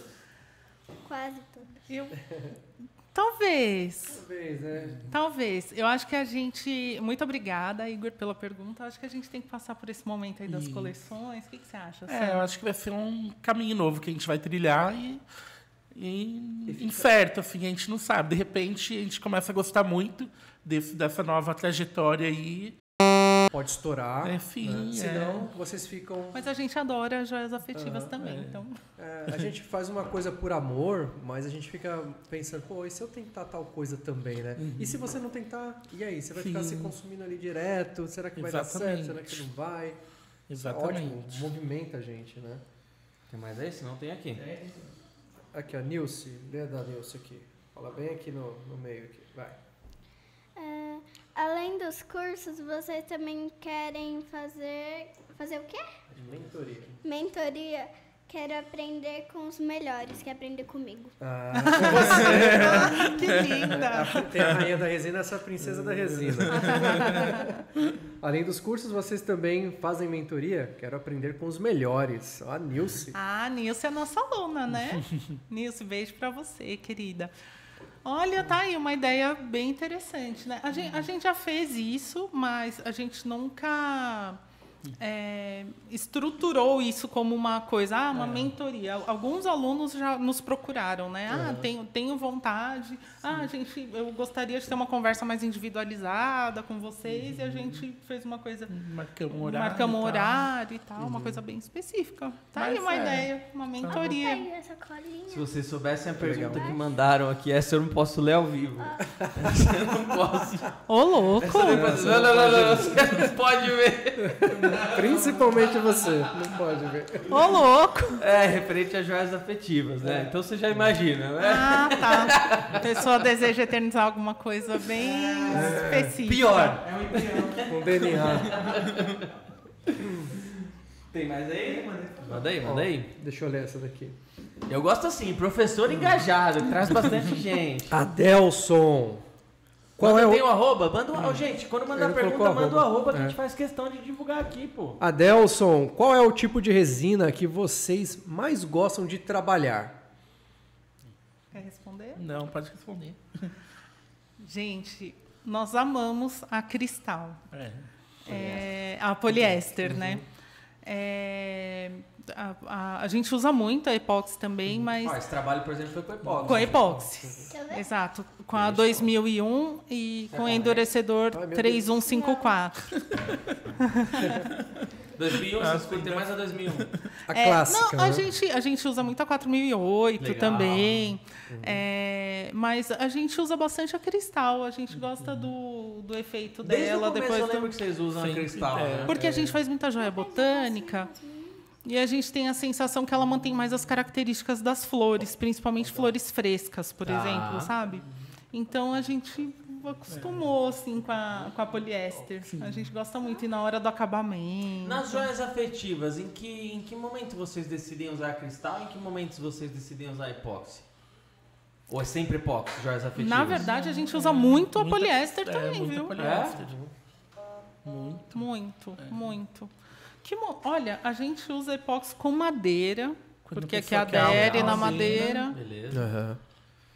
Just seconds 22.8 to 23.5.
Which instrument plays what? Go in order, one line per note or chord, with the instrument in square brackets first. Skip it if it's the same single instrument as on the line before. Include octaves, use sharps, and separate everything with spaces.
[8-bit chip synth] G3